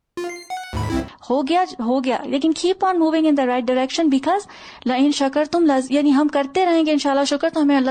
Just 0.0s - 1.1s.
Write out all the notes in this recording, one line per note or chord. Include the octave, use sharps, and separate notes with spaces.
F4
C7
F#5
D2 G#2 B5
C2 C4 E4